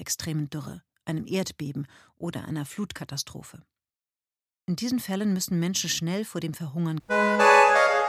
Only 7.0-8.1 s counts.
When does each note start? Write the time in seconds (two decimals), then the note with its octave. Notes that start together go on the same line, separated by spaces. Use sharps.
7.10 G#3 B4
7.39 G#4 B4 C#5 D5 G#5 A5
7.75 C#5 D#5 F5
7.89 G#4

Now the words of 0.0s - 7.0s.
extremen Dürre, einem Erdbeben oder einer Flutkatastrophe. In diesen Fällen müssen Menschen schnell vor dem Verhungern